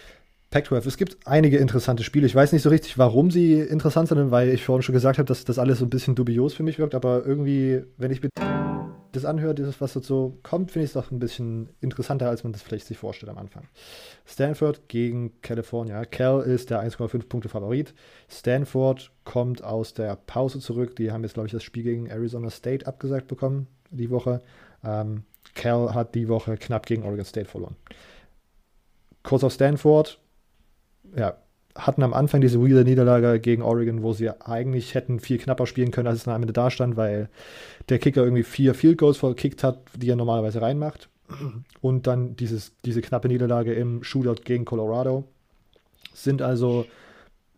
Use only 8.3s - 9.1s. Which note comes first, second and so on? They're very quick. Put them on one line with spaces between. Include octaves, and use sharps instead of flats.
E2 G3 D3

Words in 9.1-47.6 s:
das anhöre, dieses, was dazu kommt, finde ich es doch ein bisschen interessanter, als man das vielleicht sich vorstellt am Anfang. Stanford gegen California. Cal ist der 1,5 Punkte Favorit. Stanford kommt aus der Pause zurück. Die haben jetzt, glaube ich, das Spiel gegen Arizona State abgesagt bekommen, die Woche. Ähm, Cal hat die Woche knapp gegen Oregon State verloren. Kurz auf Stanford. Ja, hatten am Anfang diese weirde Niederlage gegen Oregon, wo sie eigentlich hätten viel knapper spielen können, als es am Ende da stand, weil der Kicker irgendwie vier Field Goals verkickt hat, die er normalerweise reinmacht. Und dann dieses, diese knappe Niederlage im Shootout gegen Colorado. Sind also